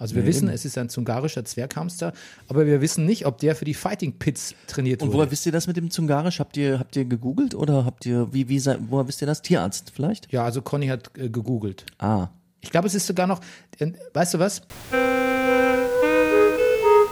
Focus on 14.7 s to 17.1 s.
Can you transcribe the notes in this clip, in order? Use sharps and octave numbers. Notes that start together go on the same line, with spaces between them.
C4 B4
B4
D#4
G#4
A4 B4
G#4 A#5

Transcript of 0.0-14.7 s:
Also wir Nee, wissen, eben. es ist ein zungarischer Zwerghamster, aber wir wissen nicht, ob der für die Fighting Pits trainiert Und wurde. woher wisst ihr das mit dem Zungarisch? Habt ihr, habt ihr gegoogelt oder habt ihr, wie, wie, woher wisst ihr das? Tierarzt vielleicht? ja, also Conny hat äh, gegoogelt. Ah, Ich glaube, es ist sogar noch, äh, weißt du was?